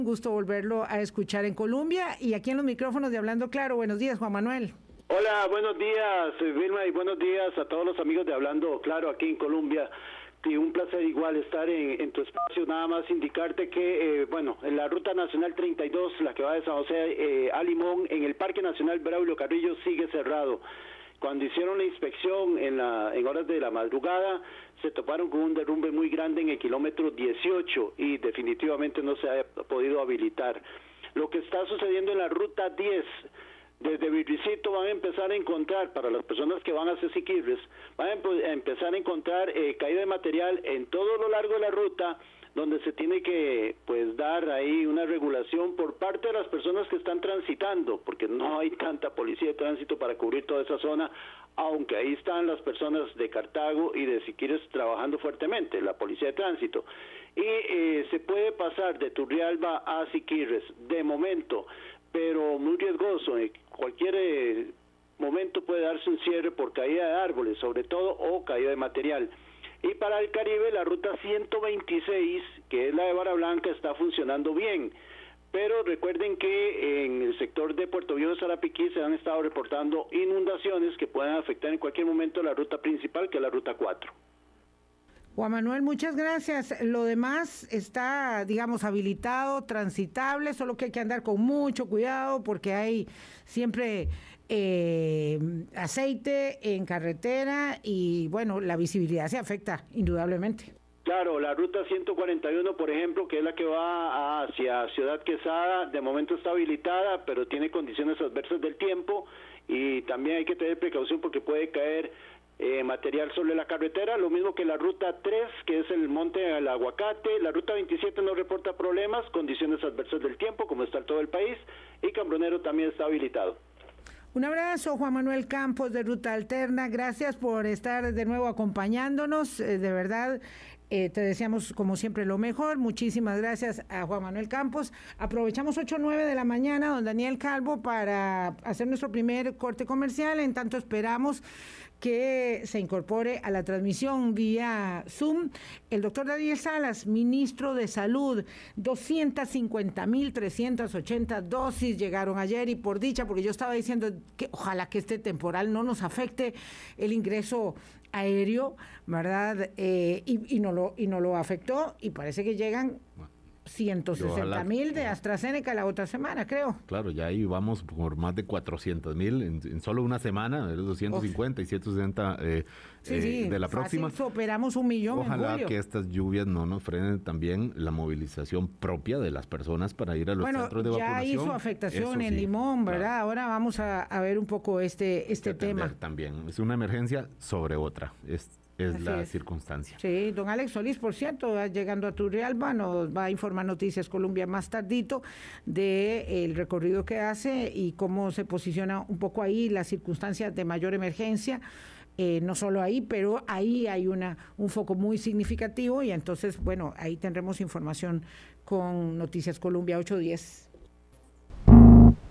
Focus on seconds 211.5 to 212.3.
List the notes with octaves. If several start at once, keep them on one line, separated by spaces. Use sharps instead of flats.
G#1 A#3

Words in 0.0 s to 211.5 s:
un gusto volverlo a escuchar en Colombia y aquí en los micrófonos de Hablando Claro. Buenos días, Juan Manuel. Hola, buenos días, Vilma, y buenos días a todos los amigos de Hablando Claro aquí en Colombia. Un placer igual estar en, tu espacio. Nada más indicarte que, eh, bueno, en la Ruta Nacional 32, la que va de San José eh, a Limón, en el Parque Nacional Braulio Carrillo sigue cerrado. Cuando hicieron la inspección en, la, en horas de la madrugada, se toparon con un derrumbe muy grande en el kilómetro 18 y definitivamente no se ha podido habilitar. Lo que está sucediendo en la Ruta 10 desde Virricito van a empezar a encontrar, para las personas que van a hacer Siquirres, van a empezar a encontrar eh, caída de material en todo lo largo de la ruta, donde se tiene que pues dar ahí una regulación por parte de las personas que están transitando, porque no hay tanta policía de tránsito para cubrir toda esa zona, aunque ahí están las personas de Cartago y de Siquirres trabajando fuertemente, la policía de tránsito. Y eh, se puede pasar de Turrialba a Siquirres, de momento, pero muy riesgoso. En cualquier eh, momento puede darse un cierre por caída de árboles, sobre todo, o caída de material. Y para el Caribe, la ruta 126, que es la de Vara Blanca, está funcionando bien. Pero recuerden que en el sector de Puerto Viejo Sarapiquí se han estado reportando inundaciones que pueden afectar en cualquier momento la ruta principal, que es la ruta 4. Juan Manuel, muchas gracias. Lo demás está, digamos, habilitado, transitable, solo que hay que andar con mucho cuidado porque hay siempre eh, aceite en carretera y, bueno, la visibilidad se afecta, indudablemente. Claro, la ruta 141, por ejemplo, que es la que va hacia Ciudad Quesada, de momento está habilitada, pero tiene condiciones adversas del tiempo y también hay que tener precaución porque puede caer eh, material sobre la carretera, lo mismo que la ruta 3, que es el monte del aguacate, la ruta 27 no reporta problemas, condiciones adversas del tiempo, como está en todo el país, y Cambronero también está habilitado. Un abrazo, Juan Manuel Campos de Ruta Alterna. Gracias por estar de nuevo acompañándonos. Eh, de verdad, eh, te deseamos como siempre lo mejor. Muchísimas gracias a Juan Manuel Campos. Aprovechamos 8 o 9 de la mañana, don Daniel Calvo, para hacer nuestro primer corte comercial. En tanto esperamos que se incorpore a la transmisión vía Zoom el doctor Daniel Salas, ministro de Salud. 250.380 dosis llegaron ayer y por dicha, porque yo estaba diciendo que ojalá que este temporal no nos afecte el ingreso aéreo, ¿verdad? Eh, y, no lo, y no lo afectó y parece que llegan 160 mil de AstraZeneca la otra semana, creo. Claro, ya ahí vamos por más de 400 mil en, solo una semana, 250 y 160 eh, eh, de la próxima. Superamos un millón. Ojalá que estas lluvias no nos frenen también la movilización propia de las personas para ir a los centros de vacunación. Ya hizo afectación en Limón, ¿verdad? Ahora vamos a, ver un poco este, este tema. También es una emergencia sobre otra. Es, es la circunstancia. Sí, don Alex Solís, por cierto, llegando a Turrialba, nos va a informar Noticias Colombia más tardito de el recorrido que hace y cómo se posiciona un poco ahí las circunstancias de mayor emergencia. Eh, no solo ahí, pero ahí hay una, un foco muy significativo y entonces, bueno, ahí tendremos información con Noticias Colombia 810.